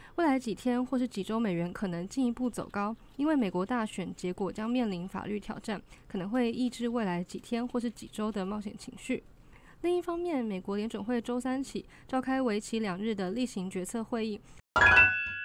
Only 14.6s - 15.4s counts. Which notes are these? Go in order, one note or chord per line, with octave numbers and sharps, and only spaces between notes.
F6
G#6
D#7
F#6
E7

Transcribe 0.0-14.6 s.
未来几天或是几周，美元可能进一步走高，因为美国大选结果将面临法律挑战，可能会抑制未来几天或是几周的冒险情绪。另一方面，美国联准会周三起召开为期两日的例行决策会议。